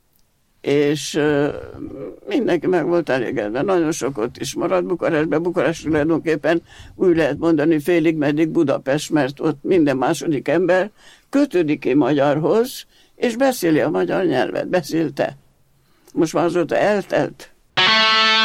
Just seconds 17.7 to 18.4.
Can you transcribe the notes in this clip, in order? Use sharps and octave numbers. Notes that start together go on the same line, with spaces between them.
F#3
A3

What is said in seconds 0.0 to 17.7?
és mindenki meg volt elégedve. Nagyon sokat is maradt Bukarestbe. Bukarest tulajdonképpen úgy lehet mondani félig meddig Budapest, mert ott minden második ember kötődik ki magyarhoz, és beszéli a magyar nyelvet. Beszélte. Most már azóta eltelt